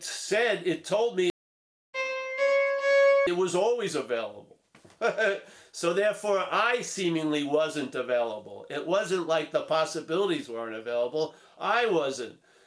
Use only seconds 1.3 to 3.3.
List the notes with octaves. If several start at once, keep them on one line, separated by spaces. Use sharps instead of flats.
C5
C#5
C#5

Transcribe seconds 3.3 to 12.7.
it was always available. so therefore, I seemingly wasn't available. It wasn't like the possibilities weren't available. I wasn't.